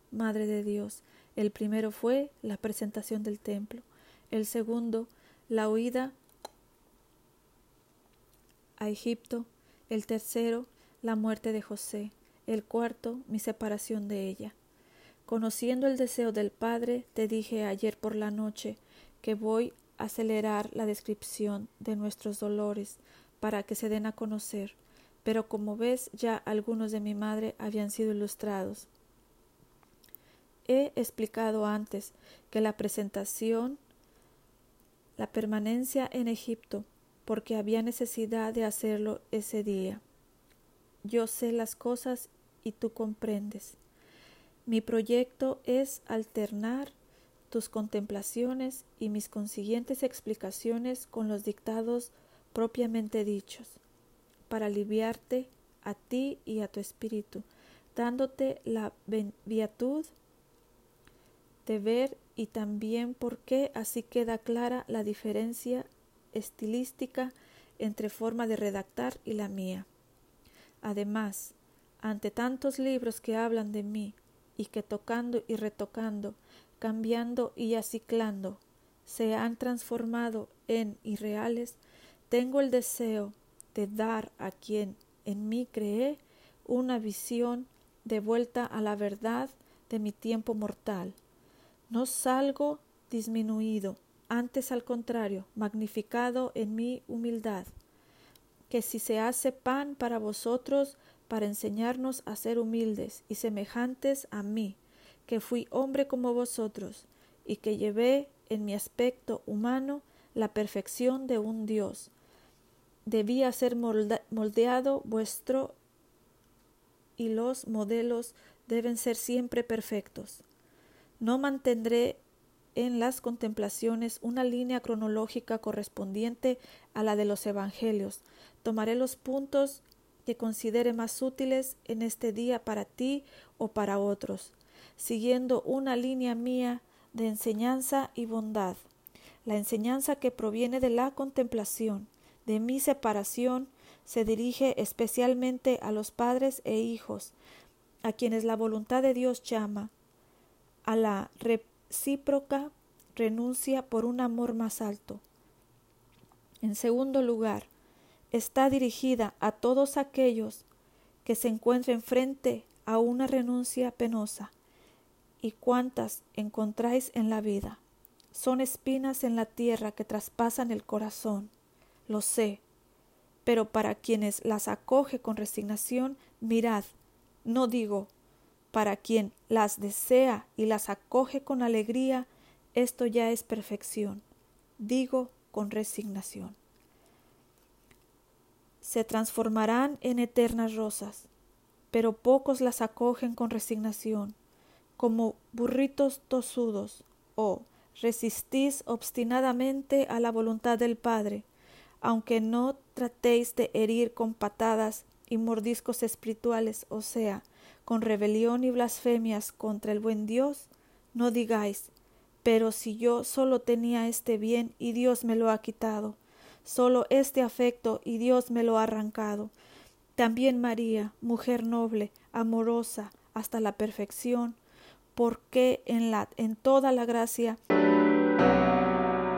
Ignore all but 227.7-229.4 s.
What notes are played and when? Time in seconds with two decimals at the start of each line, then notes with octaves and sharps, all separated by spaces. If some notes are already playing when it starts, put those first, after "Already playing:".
Already playing: F#3 A3 D4 G4 B4
228.38 C2 C3 F#3 B3 F#4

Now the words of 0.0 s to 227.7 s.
Madre de Dios. El primero fue la presentación del templo. El segundo, la huida a Egipto. El tercero, la muerte de José. El cuarto, mi separación de ella. Conociendo el deseo del Padre, te dije ayer por la noche que voy a acelerar la descripción de nuestros dolores para que se den a conocer, pero como ves ya algunos de mi madre habían sido ilustrados. He explicado antes que la presentación, la permanencia en Egipto, porque había necesidad de hacerlo ese día. Yo sé las cosas y tú comprendes. Mi proyecto es alternar tus contemplaciones y mis consiguientes explicaciones con los dictados propiamente dichos, para aliviarte a ti y a tu espíritu, dándote la beatud de ver y también porque así queda clara la diferencia estilística entre forma de redactar y la mía. Además, ante tantos libros que hablan de mí y que tocando y retocando, cambiando y aciclando, se han transformado en irreales, tengo el deseo de dar a quien en mí cree una visión de vuelta a la verdad de mi tiempo mortal. No salgo disminuido, antes al contrario, magnificado en mi humildad, que si se hace pan para vosotros, para enseñarnos a ser humildes y semejantes a mí, que fui hombre como vosotros, y que llevé en mi aspecto humano la perfección de un Dios. debía ser moldeado vuestro y los modelos deben ser siempre perfectos. No mantendré en las contemplaciones una línea cronológica correspondiente a la de los Evangelios. Tomaré los puntos que considere más útiles en este día para ti o para otros, siguiendo una línea mía de enseñanza y bondad. La enseñanza que proviene de la contemplación, de mi separación, se dirige especialmente a los padres e hijos, a quienes la voluntad de Dios llama, a la recíproca renuncia por un amor más alto. En segundo lugar, está dirigida a todos aquellos que se encuentren frente a una renuncia penosa. ¿Y cuántas encontráis en la vida? Son espinas en la tierra que traspasan el corazón, lo sé, pero para quienes las acoge con resignación, mirad, no digo, para quien las desea y las acoge con alegría, esto ya es perfección. Digo con resignación. Se transformarán en eternas rosas, pero pocos las acogen con resignación, como burritos tosudos, o resistís obstinadamente a la voluntad del Padre, aunque no tratéis de herir con patadas y mordiscos espirituales, o sea, con rebelión y blasfemias contra el buen Dios, no digáis, pero si yo solo tenía este bien y Dios me lo ha quitado, solo este afecto y Dios me lo ha arrancado. También María, mujer noble, amorosa, hasta la perfección, porque en, la, en toda la gracia